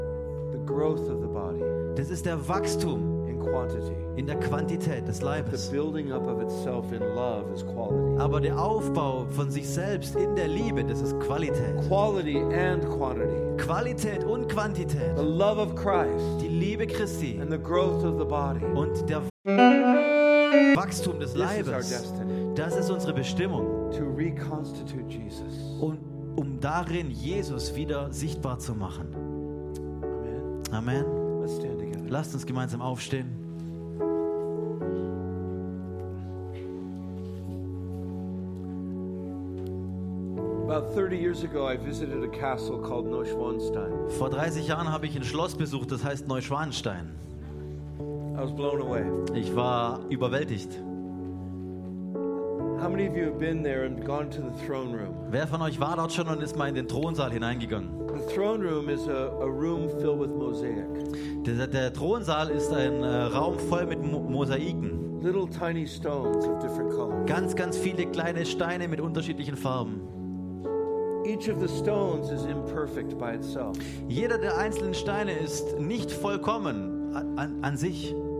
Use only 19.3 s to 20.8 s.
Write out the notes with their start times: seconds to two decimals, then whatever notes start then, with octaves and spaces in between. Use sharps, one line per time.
19.46 G3
19.58 B3
19.70 C#4
19.82 B3
19.94 D4
20.52 C#4